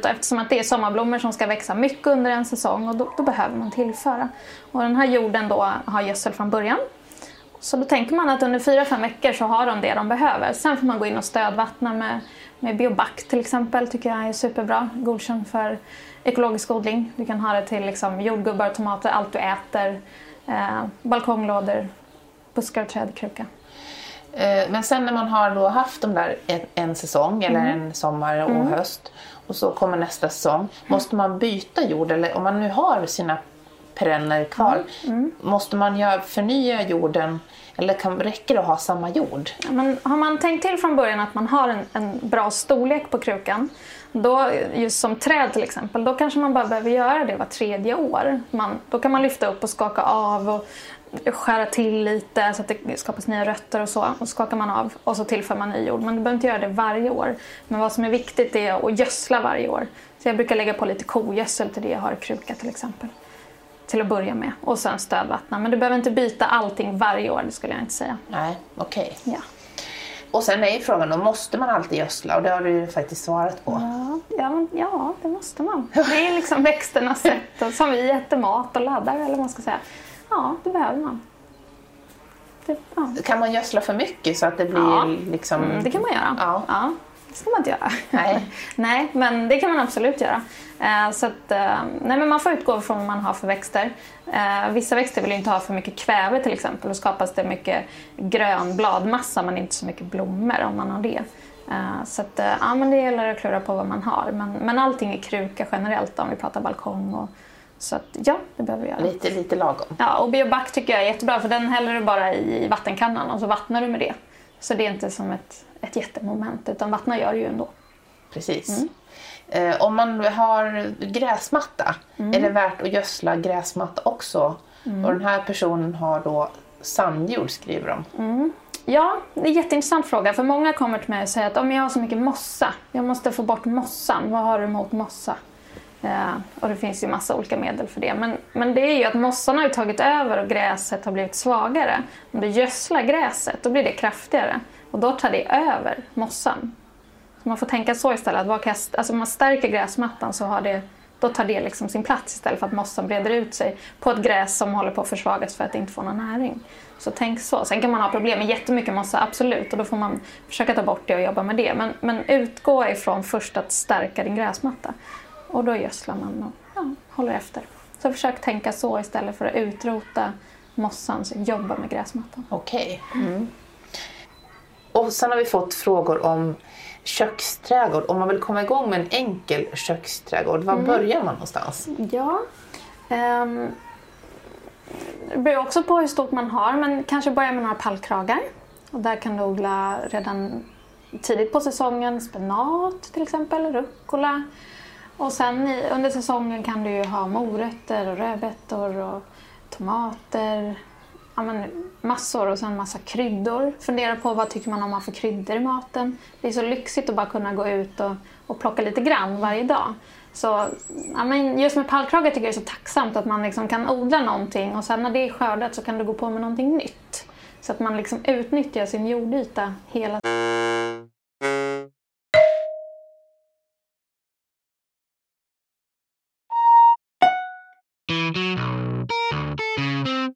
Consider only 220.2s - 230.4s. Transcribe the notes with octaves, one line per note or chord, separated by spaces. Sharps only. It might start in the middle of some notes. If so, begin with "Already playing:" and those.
A#2
C#3
D#5 E5
A#5
F#5
E3
F#3
B1
A#4
D2
A4
C#3
C4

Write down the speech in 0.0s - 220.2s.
då, eftersom att det är sommarblommor som ska växa mycket under en säsong och då, då behöver man tillföra. Och den här jorden då har gödsel från början. Så då tänker man att under 4-5 veckor så har de det de behöver. Sen får man gå in och stödvattna med, med bioback till exempel. tycker jag är superbra. Godkänd för ekologisk odling. Du kan ha det till liksom jordgubbar, tomater, allt du äter. Eh, balkonglådor, buskar träd, kruka. Eh, Men sen när man har då haft de där en, en säsong eller Mm. en sommar och höst och så kommer nästa säsong. Måste man byta jord eller om man nu har sina perenner kvar. Mm. Måste man göra, förnya jorden eller kan, räcker det att ha samma jord? Ja, Men har man tänkt till från början att man har en, en bra storlek på krukan, då, just som träd till exempel, då kanske man bara behöver göra det var tredje år. Man, då kan man lyfta upp och skaka av och skära till lite så att det skapas nya rötter och så. Och skakar man av och så tillför man ny jord. Men du behöver inte göra det varje år. Men vad som är viktigt är att gödsla varje år. Så jag brukar lägga på lite kogödsel till det jag har i kruka till exempel. Till att börja med. Och sen stödvattna. Men du behöver inte byta allting varje år, det skulle jag inte säga. Nej, okej. Ja. Och sen är ju frågan då, måste man alltid gödsla? Och det har du ju faktiskt svarat på. Ja, ja, ja, det måste man. Det är liksom växternas sätt, och som vi äter mat och laddar eller vad man ska säga. Ja, det behöver man. Det, ja. Kan man gödsla för mycket så att det blir Ja. liksom... Mm, det kan man göra. Ja. Ja, det ska man inte göra. Nej. nej, men det kan man absolut göra. Eh, så att, eh, nej, men man får utgå från vad man har för växter. Eh, vissa växter vill inte ha för mycket kväve till exempel. Då skapas det mycket grön bladmassa men inte så mycket blommor om man har det. Så att, ja, men det gäller att klura på vad man har. Men, men allting är kruka generellt om vi pratar balkong. Och, så att, ja, det behöver vi göra. Lite, lite lagom. Ja, och bioback tycker jag är jättebra för den häller du bara i vattenkannan och så vattnar du med det. Så det är inte som ett, ett jättemoment utan vattna gör du ju ändå. Precis. Eh, om man har gräsmatta, är det värt att gödsla gräsmatta också? Och den här personen har då sandjord skriver de. Ja, det är en jätteintressant fråga. För många kommer till mig och säger att om jag har så mycket mossa, jag måste få bort mossan. Vad har du emot mossa? Eh, och det finns ju massa olika medel för det. Men, men det är ju att mossan har tagit över och gräset har blivit svagare. Om du gödslar gräset, då blir det kraftigare. Och då tar det över mossan. Man får tänka så istället. Att vad kan jag- alltså om man stärker gräsmattan så har det, då tar det liksom sin plats istället för att mossan breder ut sig på ett gräs som håller på att försvagas för att det inte får någon näring. Så tänk så. Sen kan man ha problem med jättemycket mossa, absolut. Och då får man försöka ta bort det och jobba med det. Men, men utgå ifrån först att stärka din gräsmatta. Och då gödslar man och ja, håller efter. Så försök tänka så istället för att utrota mossan. Så jobba med gräsmattan. Okej. Mm. Och sen har vi fått frågor om köksträdgård. Om man vill komma igång med en enkel köksträdgård, var börjar man någonstans? Ja. ehm, det beror också på hur stort man har, men kanske börja med några pallkragar. Och där kan du odla redan tidigt på säsongen spenat till exempel, rucola. Och sen i, under säsongen kan du ha morötter och rödbetor och tomater. Ja, men massor och sen massa kryddor. Fundera på vad tycker man om man får kryddor i maten. Det är så lyxigt att bara kunna gå ut och, och plocka lite grann varje dag. Så ja, men just med pallkragar tycker jag det är så tacksamt att man liksom kan odla någonting och sen när det är skördat så kan du gå på med någonting nytt. Så att man liksom utnyttjar sin jordyta hela